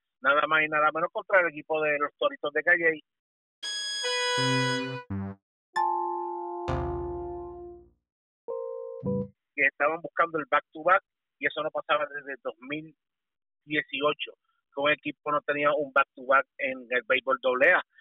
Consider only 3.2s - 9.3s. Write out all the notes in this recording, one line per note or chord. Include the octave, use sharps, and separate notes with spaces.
G#6
B4
C3
G2
F4 G#5 A5 C6 A6
A#1 D#2 C3
A#4 C5
C2 F2 A2 C#3 G3 B4